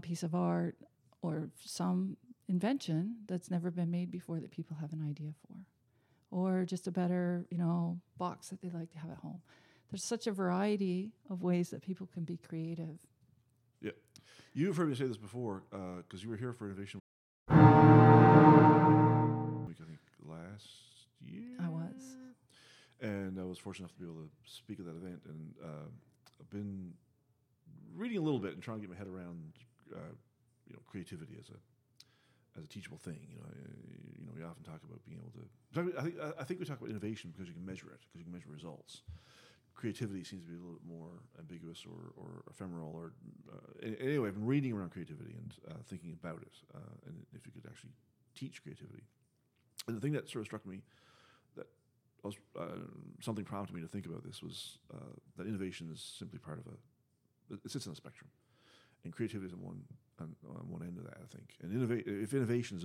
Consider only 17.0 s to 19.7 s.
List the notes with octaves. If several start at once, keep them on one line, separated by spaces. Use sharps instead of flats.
A#2 D3 D#3 F3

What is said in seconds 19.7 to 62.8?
Week, I think, last year. I was. And I was fortunate enough to be able to speak at that event. And uh, I've been reading a little bit and trying to get my head around, uh, you know, creativity as a as a teachable thing. You know, uh, you know, we often talk about being able to. I think I think we talk about innovation because you can measure it, because you can measure results. Creativity seems to be a little bit more ambiguous or, or ephemeral. Or uh, anyway, I've been reading around creativity and uh, thinking about it, uh, and if you could actually teach creativity. And the thing that sort of struck me that was uh, something prompted me to think about this was uh, that innovation is simply part of a it sits on a spectrum, and creativity is on one on, on one end of that. I think, and innovate if innovation is